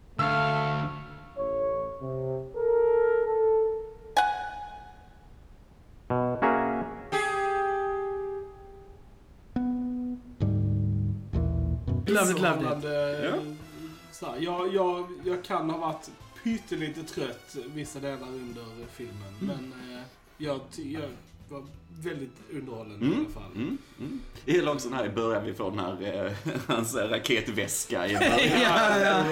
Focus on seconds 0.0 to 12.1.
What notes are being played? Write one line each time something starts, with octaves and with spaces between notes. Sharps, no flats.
D2 A3 F5 E6
A1 C#5
C3
A4 A#4
A4
F#5 G#5
B2
A#3 C#4 F#4 G#4 E5 A#5
G4 G#4
B3
D2 G#2 G3
A1 D#2 A#2 E3
F#2 B2